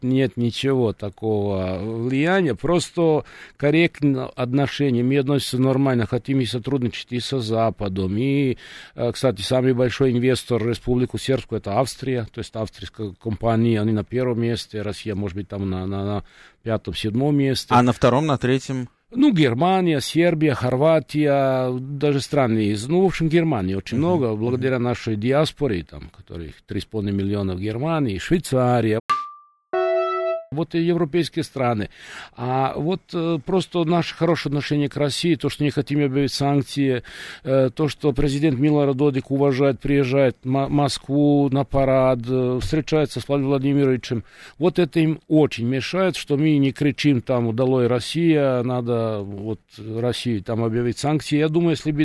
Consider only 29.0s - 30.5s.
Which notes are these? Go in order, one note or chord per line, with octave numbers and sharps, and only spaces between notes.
D6
F#4 E5